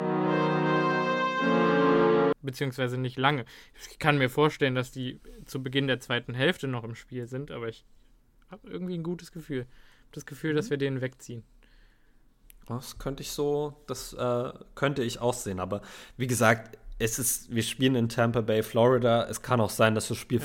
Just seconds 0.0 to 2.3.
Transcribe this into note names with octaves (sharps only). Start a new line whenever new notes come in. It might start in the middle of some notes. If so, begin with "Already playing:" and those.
Already playing: D#3 F#3 B3
C5
C5
D3 F3 A#3 C#4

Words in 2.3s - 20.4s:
Beziehungsweise nicht lange. Ich kann mir vorstellen, dass die zu Beginn der zweiten Hälfte noch im Spiel sind, aber ich habe irgendwie ein gutes Gefühl. Das Gefühl, dass mhm. wir den wegziehen. Das könnte ich so, das äh, könnte ich auch sehen. Aber wie gesagt, es ist, wir spielen in Tampa Bay, Florida. Es kann auch sein, dass das Spiel ja.